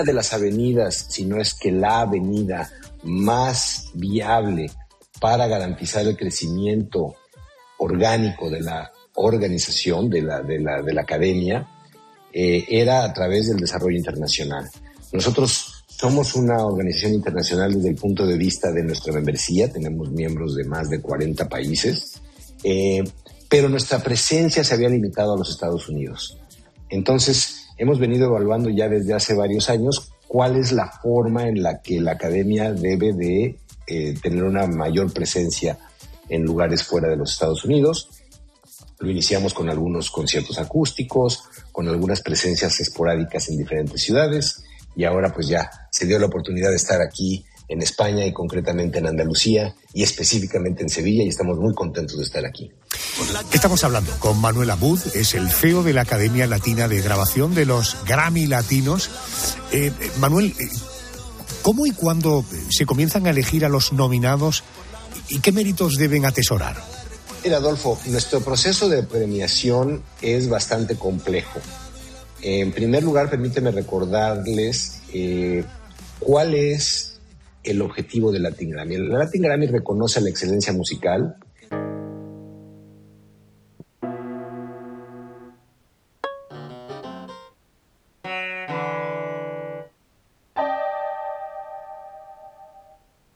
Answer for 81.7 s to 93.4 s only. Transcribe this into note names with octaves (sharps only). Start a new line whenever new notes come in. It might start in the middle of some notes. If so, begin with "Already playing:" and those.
G#2 D#3 G#4 D5
B2 F4 E5
C#5
D2 A#2
B2
C#3 G3 D#4
F#2 A3 C4
A#4 C5
F#3
D3 E3
D5 D#5 G5 A5